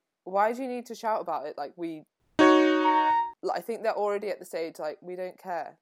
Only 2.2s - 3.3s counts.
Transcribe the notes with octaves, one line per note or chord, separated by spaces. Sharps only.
D#4 F#4 C#5
A#5